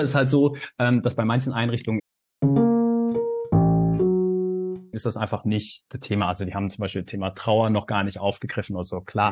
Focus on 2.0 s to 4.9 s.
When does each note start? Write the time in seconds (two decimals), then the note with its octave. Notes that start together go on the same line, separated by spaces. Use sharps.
2.42 C#3
2.56 A#3
3.14 A#4
3.52 A1
3.99 F#3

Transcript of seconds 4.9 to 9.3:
ist das einfach nicht das Thema. Also die haben zum Beispiel das Thema Trauer noch gar nicht aufgegriffen oder so. Klar,